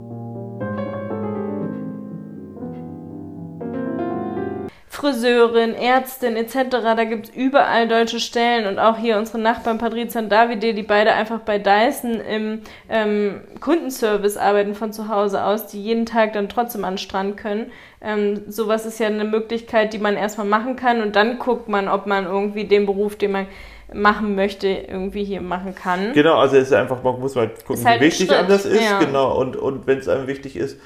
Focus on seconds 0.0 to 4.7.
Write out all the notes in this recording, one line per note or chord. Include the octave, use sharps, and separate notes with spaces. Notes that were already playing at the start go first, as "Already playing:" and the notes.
Already playing: A#2 G3
A#2
G3
G#2 C5
C#5
G#2
C#5
G#2 A4
G#4
G#2 G4
D4
D#3 C4
D#3
D#3
F#2
A#3
E3 B3
G2
G2
E3
F#2 A#3
C4
F#2 E4
F4
G#3 F#4
F#2 G4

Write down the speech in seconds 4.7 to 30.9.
Friseurin, Ärztin etc. Da gibt es überall deutsche Stellen und auch hier unsere Nachbarn Patrizia und Davide, die beide einfach bei Dyson im ähm, Kundenservice arbeiten von zu Hause aus, die jeden Tag dann trotzdem an den Strand können. Ähm, sowas ist ja eine Möglichkeit, die man erstmal machen kann und dann guckt man, ob man irgendwie den Beruf, den man machen möchte, irgendwie hier machen kann. Genau, also es ist einfach, man muss mal gucken, halt wie wichtig einem das ist, ja. genau, und, und wenn es einem wichtig ist,